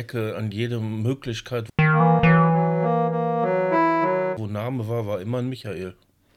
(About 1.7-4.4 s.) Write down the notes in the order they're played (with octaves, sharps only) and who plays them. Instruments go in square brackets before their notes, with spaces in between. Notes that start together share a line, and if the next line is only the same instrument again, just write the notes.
[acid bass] D#3
[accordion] A#3
[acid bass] E3
[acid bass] E3 [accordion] F#3
[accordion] F#3
A#3
A#3
F#3
E4
[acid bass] D#3 [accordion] F#3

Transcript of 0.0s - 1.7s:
Ecke, an jeder Möglichkeit,